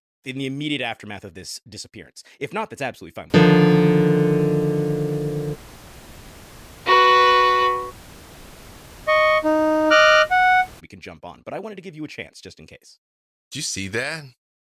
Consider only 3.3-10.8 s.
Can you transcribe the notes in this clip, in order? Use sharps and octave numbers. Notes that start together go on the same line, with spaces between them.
D3 D#3 F3
F#4 B4
D#5 C#6
D#4
D#5 D6 F6 F#6
F#5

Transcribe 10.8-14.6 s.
We can jump on. But I wanted to give you a chance just in case. Do you see that?